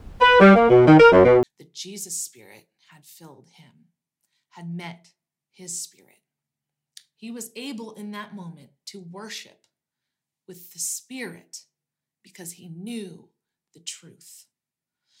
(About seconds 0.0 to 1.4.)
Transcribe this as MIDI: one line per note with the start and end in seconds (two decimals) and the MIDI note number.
0.21 0.40 71
0.40 0.54 55
0.55 0.67 58
0.70 0.85 47
0.88 0.98 51
1.00 1.07 70
1.12 1.22 42
1.25 1.39 47